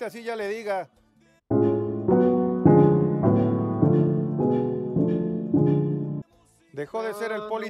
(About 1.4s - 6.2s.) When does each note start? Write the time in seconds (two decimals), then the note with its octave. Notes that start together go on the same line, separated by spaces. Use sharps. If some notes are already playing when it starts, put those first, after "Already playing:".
1.50 A2 G#3 C#4 F4
2.08 F#3 B3 F#4
2.65 D3 F3 G#3 C#4
3.23 A2 F#3 B3
3.81 D3 F3 A3 F4
4.38 B2 G#3 B3
4.96 F3 A3 D4
5.54 D3 F3 G#3